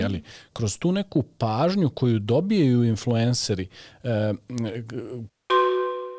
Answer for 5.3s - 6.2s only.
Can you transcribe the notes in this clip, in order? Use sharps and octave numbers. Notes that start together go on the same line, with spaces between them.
F#4 B4 C6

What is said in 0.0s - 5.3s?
jeli, kroz tu neku pažnju koju dobijaju influenceri, e,